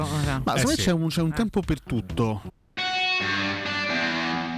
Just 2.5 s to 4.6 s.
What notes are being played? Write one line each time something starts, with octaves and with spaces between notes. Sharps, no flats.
F#4
G2
D4
E2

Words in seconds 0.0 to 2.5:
Ma Eh secondo me sì. c'è, un, c'è un tempo per tutto.